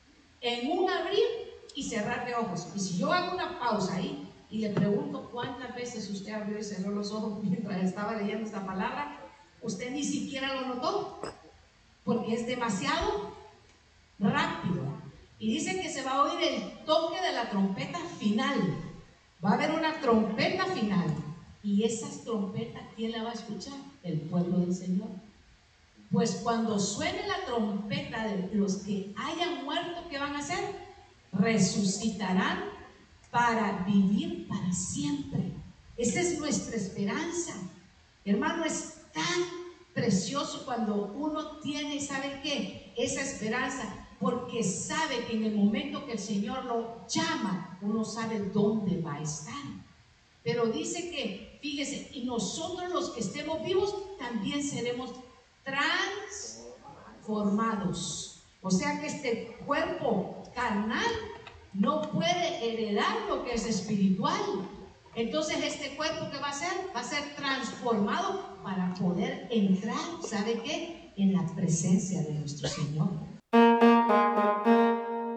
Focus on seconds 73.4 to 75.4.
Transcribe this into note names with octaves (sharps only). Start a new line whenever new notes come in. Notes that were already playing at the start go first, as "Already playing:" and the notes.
A#3
A#3
G#3
G#3
A#3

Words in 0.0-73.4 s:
en un abrir y cerrar de ojos. Y si yo hago una pausa ahí y le pregunto cuántas veces usted abrió y cerró los ojos mientras estaba leyendo esta palabra, usted ni siquiera lo notó, porque es demasiado rápido. Y dice que se va a oír el toque de la trompeta final. Va a haber una trompeta final. Y esas trompetas, ¿quién la va a escuchar? El pueblo del Señor. Pues cuando suene la trompeta de los que hayan muerto, ¿qué van a hacer? Resucitarán para vivir para siempre. Esa es nuestra esperanza. Hermano, es tan precioso cuando uno tiene, ¿sabe qué? Esa esperanza, porque sabe que en el momento que el Señor lo llama, uno sabe dónde va a estar. Pero dice que, fíjese, y nosotros los que estemos vivos también seremos transformados. O sea que este cuerpo carnal no puede heredar lo que es espiritual. Entonces este cuerpo que va a ser, va a ser transformado para poder entrar, ¿sabe qué? En la presencia de nuestro Señor.